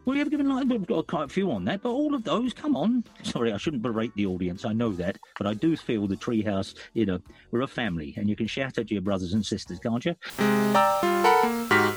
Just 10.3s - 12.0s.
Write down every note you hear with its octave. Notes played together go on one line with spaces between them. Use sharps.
C3 G#3
D5 G5 A#5 D6 E6
G3 F4
A4 A#4 F#5 B5
A#3
G#2 F#4 G4 F6 B6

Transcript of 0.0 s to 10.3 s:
Well, you have given lines? we've got quite a few on that, but all of those, come on. Sorry, I shouldn't berate the audience. I know that, but I do feel the treehouse. You know, we're a family, and you can shout at your brothers and sisters, can't you?